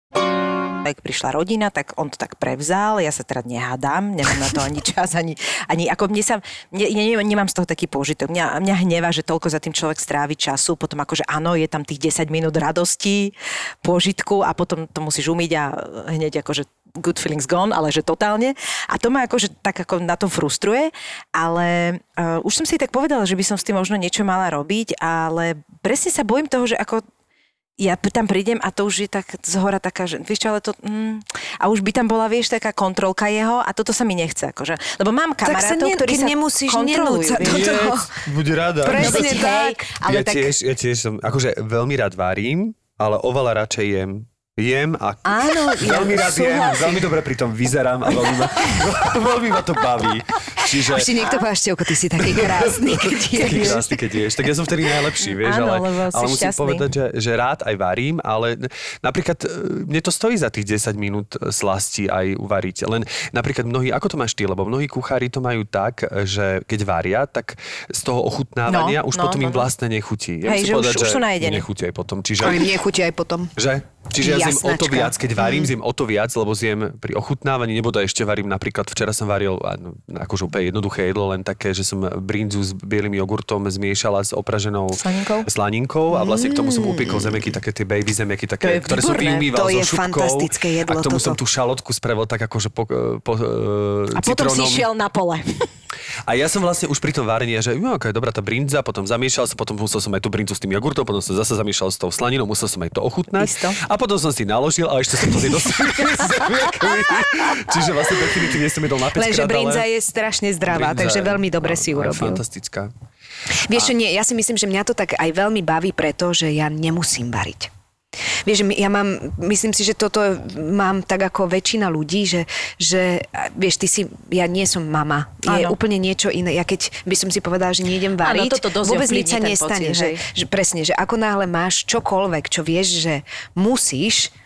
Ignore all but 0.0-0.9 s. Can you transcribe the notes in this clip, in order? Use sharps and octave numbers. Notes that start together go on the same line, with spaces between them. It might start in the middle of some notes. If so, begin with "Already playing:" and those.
F#3 A#3 C#4 F4 F#4 D5 C#6